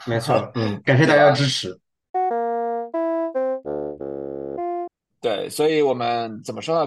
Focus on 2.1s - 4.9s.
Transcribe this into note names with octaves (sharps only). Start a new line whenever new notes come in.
F#4
A#3
E4
C4
D2
C#2
F4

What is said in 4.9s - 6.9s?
对，所以我们怎么说呢？